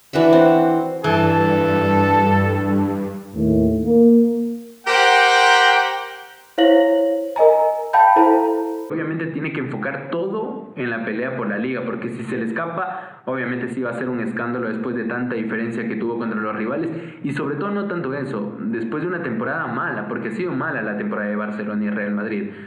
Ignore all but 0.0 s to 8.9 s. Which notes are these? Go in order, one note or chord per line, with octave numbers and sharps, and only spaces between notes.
E3 D4 F#4 E5
C4
G2 E3 A4
D#2 A2
A#3
G4 A#4 C5 F#5 G5
E4 C5 C#5 F5 A#6 F#7
A#4 D#5 G#5 A#5
F5 G5 A5 B5 G6
E4 A4 C5 F5 A#5